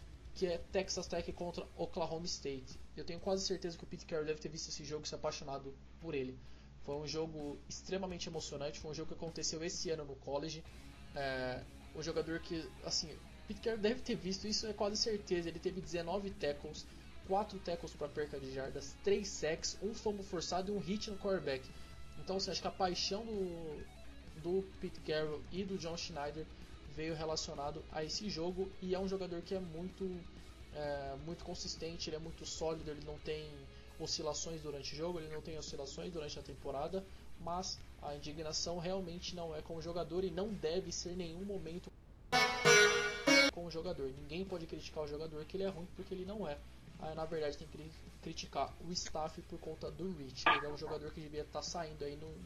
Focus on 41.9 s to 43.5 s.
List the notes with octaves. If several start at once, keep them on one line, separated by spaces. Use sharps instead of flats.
A3 B3
G#3 A#3
C#4 D#4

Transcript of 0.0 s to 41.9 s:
que é Texas Tech contra Oklahoma State. Eu tenho quase certeza que o Pete Carroll deve ter visto esse jogo e se apaixonado por ele. Foi um jogo extremamente emocionante, foi um jogo que aconteceu esse ano no college. É, um jogador que, assim, Carroll deve ter visto isso, é quase certeza. Ele teve 19 tackles, 4 tackles para perca de jardas, 3 sacks, um fumble forçado e um hit no quarterback. Então, assim, acho que a paixão do, do Pete Carroll e do John Schneider veio relacionado a esse jogo e é um jogador que é muito é, muito consistente, ele é muito sólido, ele não tem oscilações durante o jogo, ele não tem oscilações durante a temporada, mas a indignação realmente não é com o jogador e não deve ser nenhum momento